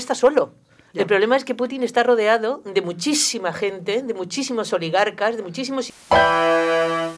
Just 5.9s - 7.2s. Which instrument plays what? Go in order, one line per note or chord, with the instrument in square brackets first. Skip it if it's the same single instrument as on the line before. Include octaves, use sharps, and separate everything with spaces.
[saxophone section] E3 [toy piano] D5 G5 [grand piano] B5 G6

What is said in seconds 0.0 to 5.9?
está solo. El problema es que Putin está rodeado de muchísima gente, de muchísimos oligarcas, de muchísimos